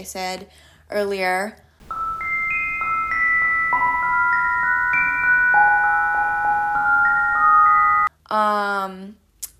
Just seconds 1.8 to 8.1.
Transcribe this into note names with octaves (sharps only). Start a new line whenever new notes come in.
E6
C7
D#7
E6
B6
E6
B5
F6
A#6
F#6
D7
F#6
G#5
E6
G#5
G#5
F6
A#6
D#6
B6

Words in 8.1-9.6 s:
Um,